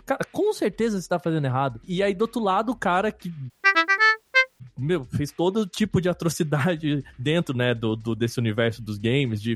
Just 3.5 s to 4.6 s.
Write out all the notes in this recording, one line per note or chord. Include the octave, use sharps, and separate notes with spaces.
G4
E4
G4
A4
C5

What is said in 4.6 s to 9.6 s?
meu, fez todo tipo de atrocidade dentro, né, do, do- desse universo dos games, de